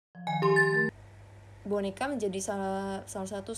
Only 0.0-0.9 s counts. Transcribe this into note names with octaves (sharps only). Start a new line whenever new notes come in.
F3
D#3 F3 G#5
G4 C6
A6
A3 G4 A#4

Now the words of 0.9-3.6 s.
boneka menjadi salah salah satu